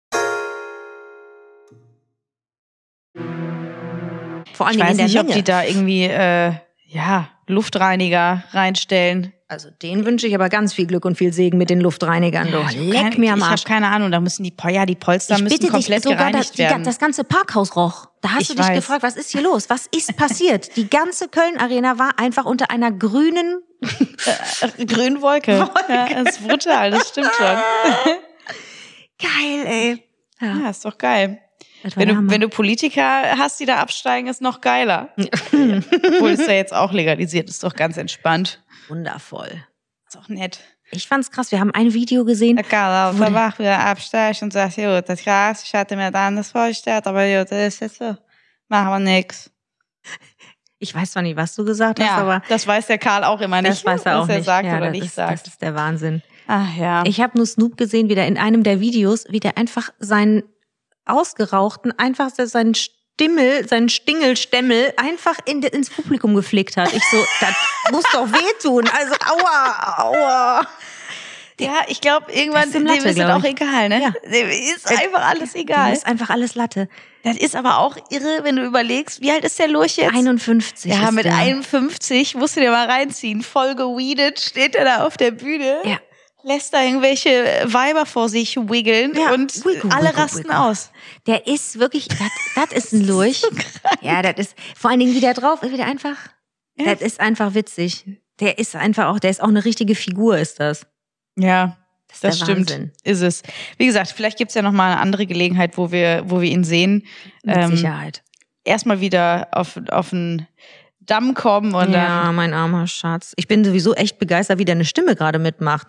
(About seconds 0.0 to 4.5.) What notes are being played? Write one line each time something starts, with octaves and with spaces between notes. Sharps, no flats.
F4 G#4 A#4 C#5 D#5 G5
B2 E3 F3